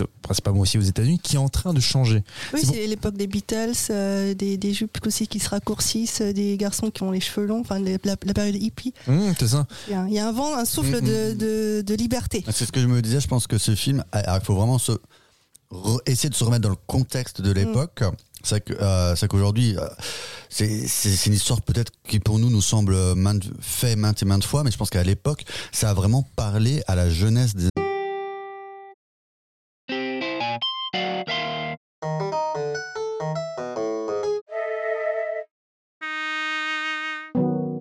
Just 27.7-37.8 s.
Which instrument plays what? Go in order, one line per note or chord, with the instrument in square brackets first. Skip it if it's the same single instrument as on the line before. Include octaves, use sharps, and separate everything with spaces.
[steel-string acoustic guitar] G4
[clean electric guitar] C4 G4
E4 C5
A#2 D5 G#5
C6
F#3 F#4 D5 F5 F#5
D#2 A#4 E5 F5 C6
[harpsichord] D#3
G3
D#4
D3
F#5
A4
D#3
E5
B2
A2
G#2
G#4
[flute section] A4 D#5 E5
[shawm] D#4
[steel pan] D#3 F#3 B3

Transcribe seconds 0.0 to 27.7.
principalement aussi aux États-Unis, qui est en train de changer. Oui, C'est l'époque des Beatles, euh, des, des jupes aussi qui se raccourcissent, euh, des garçons qui ont les cheveux longs, enfin la, la période hippie. Hum, c'est ça. Il y, a, il y a un vent, un souffle Mm, de, de, de liberté. C'est ce que je me disais, je pense que ce film, ah, il faut vraiment se essayer de se remettre dans le contexte de l'époque. C'est qu'aujourd'hui, euh, c'est c'est- c'est une histoire peut-être qui pour nous nous semble maintes, fait maintes et maintes fois, mais je pense qu'à l'époque, ça a vraiment parlé à la jeunesse des